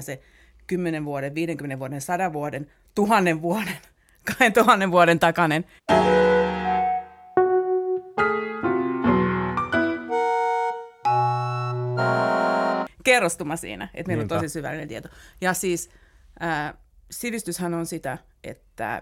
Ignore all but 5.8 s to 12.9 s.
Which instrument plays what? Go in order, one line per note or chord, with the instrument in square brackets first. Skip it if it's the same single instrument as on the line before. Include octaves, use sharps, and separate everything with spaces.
[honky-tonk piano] D#2 F#3 G#4 [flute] E5
[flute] B4
F#5
[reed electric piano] F#4
[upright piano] A3 G#4 D#6 F6 B6
C3 F4 F#4
E2 B2 F#3 C6
D6
B3 E4 F#6
[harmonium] A#4 F#5
[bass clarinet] B2 [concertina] F#4 E6 [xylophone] G#5
[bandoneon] F#3 G#3 C4 [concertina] A3 A#4 F6